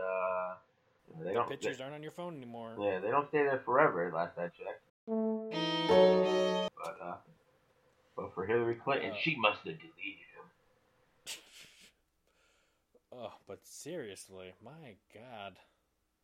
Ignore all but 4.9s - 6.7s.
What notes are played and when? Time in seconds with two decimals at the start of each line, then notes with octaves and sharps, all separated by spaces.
5.08 A3
5.52 E3 D#4
5.89 F#3 A4 C#5
6.25 F#3 D#5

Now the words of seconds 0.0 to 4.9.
uh they The don't pictures they, aren't on your phone anymore. Yeah, they don't stay there forever, last I checked.